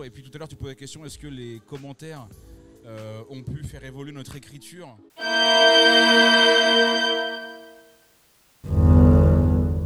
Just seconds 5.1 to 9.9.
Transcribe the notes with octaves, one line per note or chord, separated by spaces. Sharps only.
A#3 E4 G6
G1 E2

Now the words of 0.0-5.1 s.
Et puis tout à l'heure, tu posais la question est-ce que les commentaires euh, ont pu faire évoluer notre écriture?